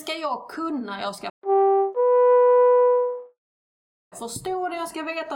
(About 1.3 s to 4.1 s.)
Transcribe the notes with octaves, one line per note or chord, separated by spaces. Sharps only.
G4
B4